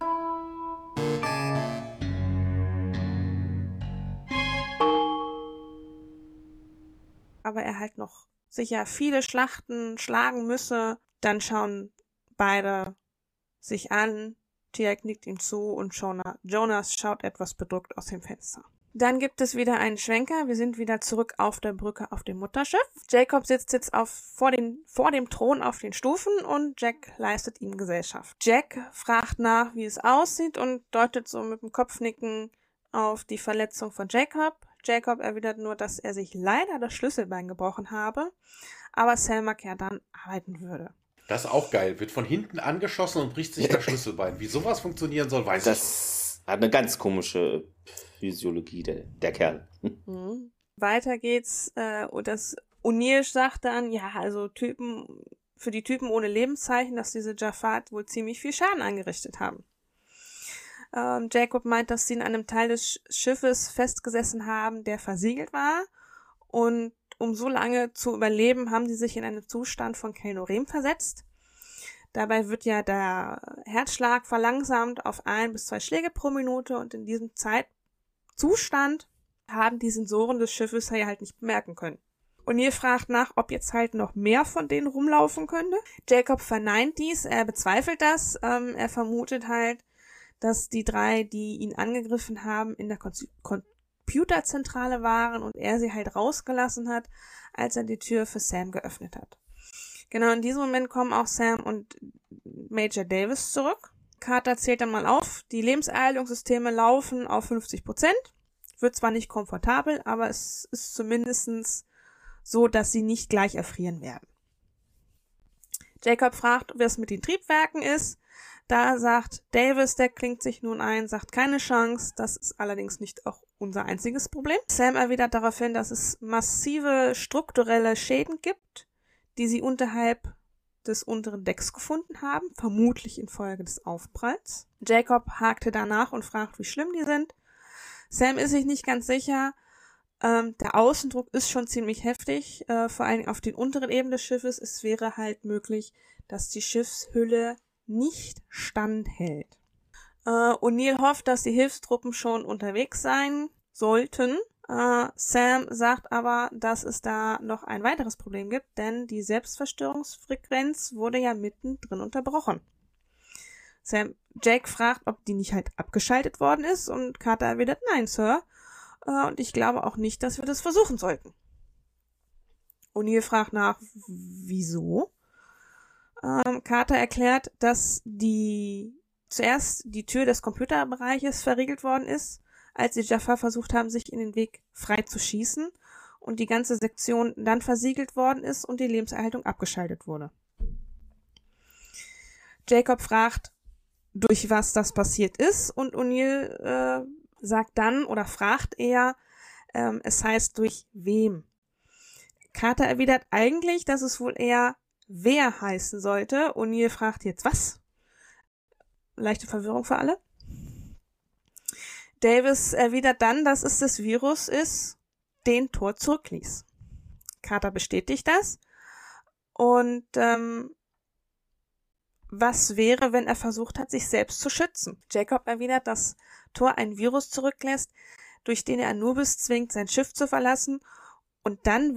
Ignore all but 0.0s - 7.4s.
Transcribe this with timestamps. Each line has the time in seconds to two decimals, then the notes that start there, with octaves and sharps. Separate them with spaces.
0.01 E4
0.96 A#2 D3 A#4
1.23 C#3 D#5 G#5 A5 D6
1.55 A#2 E5
2.01 G1 F#2 C#3 C#4
2.93 G2 A#2 D3
3.81 F#1
4.31 G1 C4 C#5 G#5 C6
4.80 D#4 A#4 G#5 C#6 G7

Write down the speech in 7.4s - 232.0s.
aber er halt noch sicher viele Schlachten schlagen müsse. Dann schauen beide sich an, Tiag nickt ihm zu und Jonas schaut etwas bedrückt aus dem Fenster. Dann gibt es wieder einen Schwenker. Wir sind wieder zurück auf der Brücke auf dem Mutterschiff. Jacob sitzt jetzt auf, vor, den, vor dem Thron auf den Stufen und Jack leistet ihm Gesellschaft. Jack fragt nach, wie es aussieht und deutet so mit dem Kopfnicken auf die Verletzung von Jacob. Jacob erwidert nur, dass er sich leider das Schlüsselbein gebrochen habe, aber Selma ja dann arbeiten würde. Das ist auch geil. Wird von hinten angeschossen und bricht sich das Schlüsselbein. Wie sowas funktionieren soll, weiß das ich Das hat eine ganz komische Physiologie, der, der Kerl. Mhm. Weiter geht's. Äh, und das O'Neill sagt dann, ja, also Typen, für die Typen ohne Lebenszeichen, dass diese Jafat wohl ziemlich viel Schaden angerichtet haben. Ähm, Jacob meint, dass sie in einem Teil des Schiffes festgesessen haben, der versiegelt war. Und um so lange zu überleben, haben sie sich in einen Zustand von Kelnorem versetzt. Dabei wird ja der Herzschlag verlangsamt auf ein bis zwei Schläge pro Minute und in diesem Zeitzustand haben die Sensoren des Schiffes ja halt nicht bemerken können. Und ihr fragt nach, ob jetzt halt noch mehr von denen rumlaufen könnte. Jacob verneint dies, er bezweifelt das, ähm, er vermutet halt, dass die drei, die ihn angegriffen haben, in der Computerzentrale waren und er sie halt rausgelassen hat, als er die Tür für Sam geöffnet hat. Genau in diesem Moment kommen auch Sam und Major Davis zurück. Carter zählt dann mal auf, die Lebenserhaltungssysteme laufen auf 50 Prozent. Wird zwar nicht komfortabel, aber es ist zumindestens so, dass sie nicht gleich erfrieren werden. Jacob fragt, es mit den Triebwerken ist. Da sagt Davis, der klingt sich nun ein, sagt keine Chance. Das ist allerdings nicht auch unser einziges Problem. Sam erwidert daraufhin, dass es massive strukturelle Schäden gibt, die sie unterhalb des unteren Decks gefunden haben, vermutlich infolge des Aufpralls. Jacob hakte danach und fragt, wie schlimm die sind. Sam ist sich nicht ganz sicher. Ähm, der Außendruck ist schon ziemlich heftig, äh, vor allem auf den unteren Ebenen des Schiffes. Es wäre halt möglich, dass die Schiffshülle nicht standhält. Äh, O'Neill hofft, dass die Hilfstruppen schon unterwegs sein sollten. Äh, Sam sagt aber, dass es da noch ein weiteres Problem gibt, denn die Selbstverstörungsfrequenz wurde ja mittendrin unterbrochen. Sam Jake fragt, ob die nicht halt abgeschaltet worden ist und Carter erwidert, nein, Sir. Äh, und ich glaube auch nicht, dass wir das versuchen sollten. O'Neill fragt nach, wieso? Ähm, Carter erklärt, dass die zuerst die Tür des Computerbereiches verriegelt worden ist, als die Jaffa versucht haben, sich in den Weg frei zu schießen und die ganze Sektion dann versiegelt worden ist und die Lebenserhaltung abgeschaltet wurde. Jacob fragt, durch was das passiert ist und O'Neill äh, sagt dann oder fragt er, ähm, es heißt durch wem. Carter erwidert eigentlich, dass es wohl eher wer heißen sollte. O'Neill fragt jetzt was? Leichte Verwirrung für alle. Davis erwidert dann, dass es das Virus ist, den Tor zurückließ. Carter bestätigt das. Und ähm, was wäre, wenn er versucht hat, sich selbst zu schützen? Jacob erwidert, dass Thor ein Virus zurücklässt, durch den er Anubis zwingt, sein Schiff zu verlassen, und dann